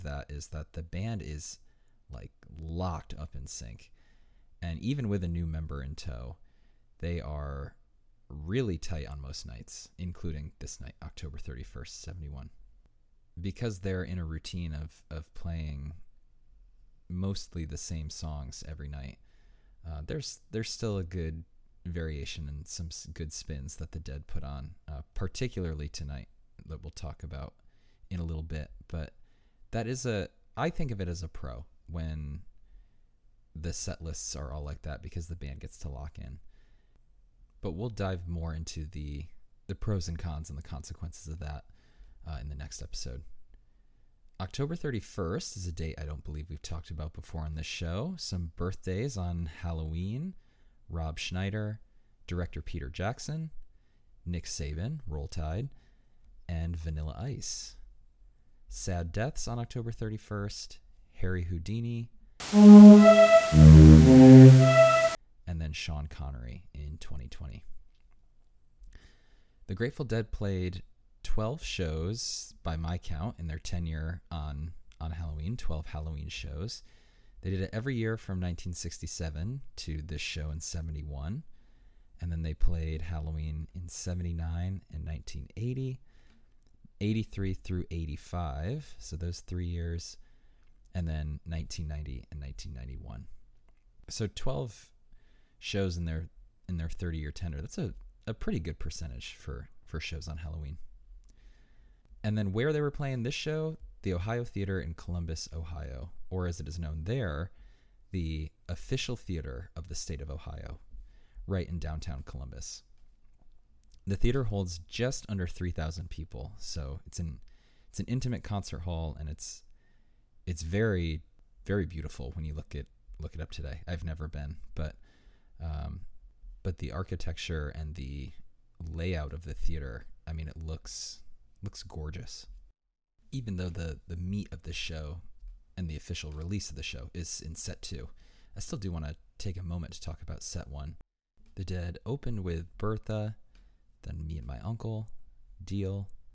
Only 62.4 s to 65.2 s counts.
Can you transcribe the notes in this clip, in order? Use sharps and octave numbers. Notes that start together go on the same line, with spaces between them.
G#3
E5
D#2
C3
E5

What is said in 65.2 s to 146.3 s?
and then Sean Connery in 2020. The Grateful Dead played 12 shows by my count in their tenure on on Halloween, 12 Halloween shows. They did it every year from 1967 to this show in 71. And then they played Halloween in 79 and 1980, 83 through 85. So those three years. And then 1990 and 1991. So 12 shows in their in their 30 year tenure. That's a, a pretty good percentage for, for shows on Halloween. And then where they were playing this show, the Ohio Theater in Columbus, Ohio, or as it is known there, the official theater of the state of Ohio, right in downtown Columbus. The theater holds just under 3,000 people, so it's an it's an intimate concert hall and it's it's very very beautiful when you look at look it up today. I've never been, but um, but the architecture and the layout of the theater, I mean, it looks looks gorgeous even though the the meat of the show and the official release of the show is in set two, I still do want to take a moment to talk about set one. The Dead opened with Bertha, then me and my uncle, Deal,